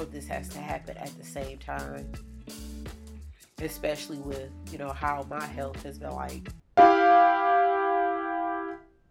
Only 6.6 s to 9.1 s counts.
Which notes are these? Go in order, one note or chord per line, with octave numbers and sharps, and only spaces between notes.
E4 G4 F5